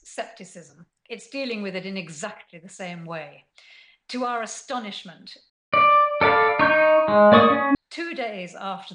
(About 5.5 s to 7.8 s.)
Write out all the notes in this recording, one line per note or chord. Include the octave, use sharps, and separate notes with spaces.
D5
A4 D5 F5 B5
D#4 C#6 G6
G#3
A#3 D5 C#6 D#6
C#4